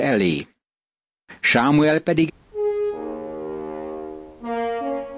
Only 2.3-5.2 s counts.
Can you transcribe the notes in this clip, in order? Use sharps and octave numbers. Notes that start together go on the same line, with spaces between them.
G#4
D#2
A#3
C#4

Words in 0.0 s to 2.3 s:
elé. Sámuel pedig